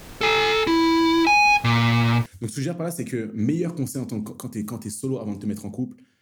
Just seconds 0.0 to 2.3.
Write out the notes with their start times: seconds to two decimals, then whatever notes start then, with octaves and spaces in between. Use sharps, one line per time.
0.21 A4 G#5
0.67 E4
1.27 G#5
1.64 A#2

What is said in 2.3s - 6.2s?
ce que je veux dire par là, c'est que meilleur conseil en tant que- quand tu es, quand solo avant de te mettre en couple,